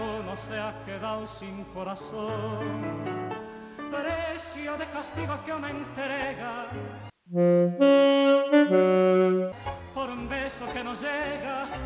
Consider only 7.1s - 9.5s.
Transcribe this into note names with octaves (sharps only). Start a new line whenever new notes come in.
F3
C#4
D4
F#3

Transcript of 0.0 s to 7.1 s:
uno se ha quedado sin corazón. Precio de castigo que uno entrega